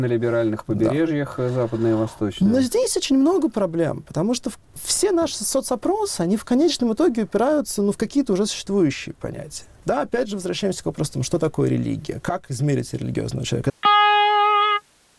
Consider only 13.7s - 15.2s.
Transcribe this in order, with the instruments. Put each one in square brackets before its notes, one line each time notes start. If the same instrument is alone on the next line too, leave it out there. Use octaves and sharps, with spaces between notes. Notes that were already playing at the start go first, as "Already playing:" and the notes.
[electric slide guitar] G#4